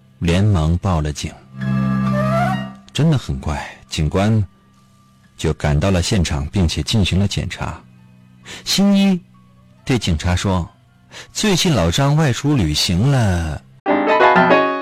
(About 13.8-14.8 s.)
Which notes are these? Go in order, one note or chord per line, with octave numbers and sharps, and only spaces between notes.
G#1 D4 G4
A4 D#5 A5 B5
F#4 B4 D#5 F5 G#5 A5
F2 B2 E5 G5 A5 F6
C#4 F#4 G#4 C#5 D#5